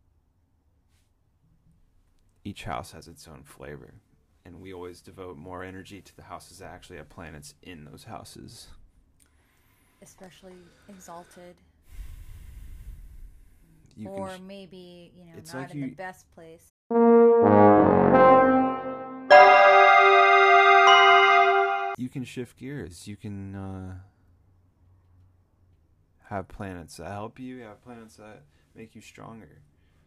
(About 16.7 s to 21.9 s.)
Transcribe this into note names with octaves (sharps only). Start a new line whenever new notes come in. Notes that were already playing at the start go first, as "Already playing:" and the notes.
A#3
G#2
F#1
C4
G4 D5 F5 F#5 B5 D#6
C6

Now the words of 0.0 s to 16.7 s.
each house has its own flavor. And we always devote more energy to the houses that actually have planets in those houses. especially exalted, You or sh- maybe you know It's not like in the best place.